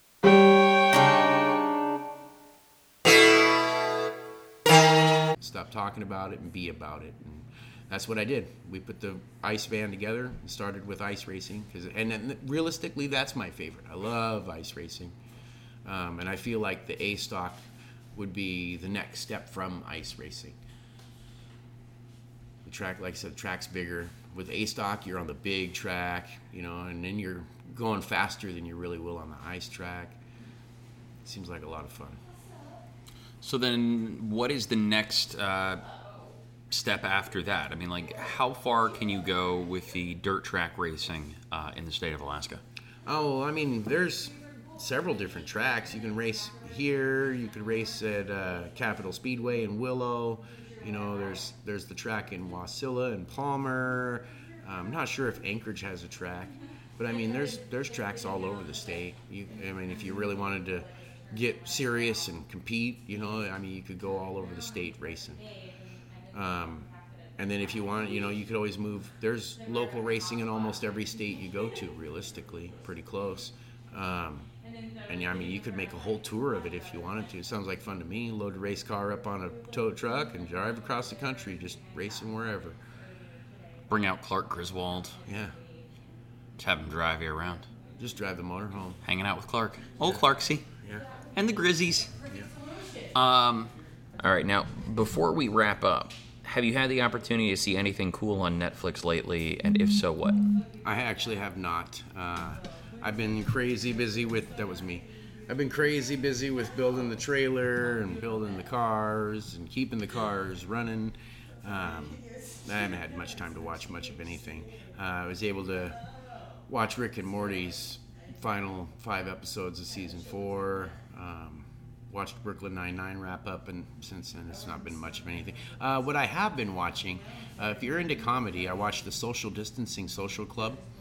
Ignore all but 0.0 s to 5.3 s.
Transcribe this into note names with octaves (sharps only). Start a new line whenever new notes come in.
G3 C#5 G5
C#3 D4 D#4
B2 A3 E4
D#3 A#4